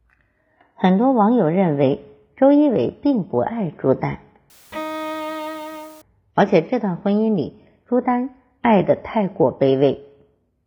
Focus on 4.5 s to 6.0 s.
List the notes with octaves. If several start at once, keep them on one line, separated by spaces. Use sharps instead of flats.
D#4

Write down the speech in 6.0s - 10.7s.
而且这段婚姻里朱丹爱的太过卑微。